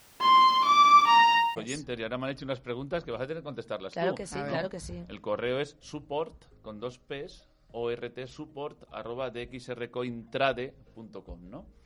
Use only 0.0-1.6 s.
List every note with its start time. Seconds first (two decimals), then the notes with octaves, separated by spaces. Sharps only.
0.22 C6
0.65 D6
1.08 A#5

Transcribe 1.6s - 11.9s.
oyentes y ahora me han hecho unas preguntas que vas a tener que contestarlas Claro tú. que sí, claro que sí. El correo es support con dos P's, ort support arroba dxrcointrade.com, ¿no?